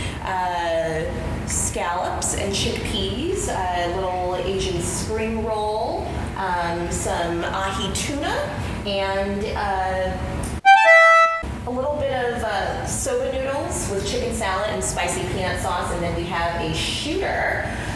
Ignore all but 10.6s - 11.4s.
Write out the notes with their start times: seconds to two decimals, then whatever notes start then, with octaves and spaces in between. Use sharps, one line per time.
10.66 G5
10.76 A5
10.86 E5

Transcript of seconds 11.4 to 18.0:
a little bit of uh, soba noodles with chicken salad and spicy peanut sauce, and then we have a shooter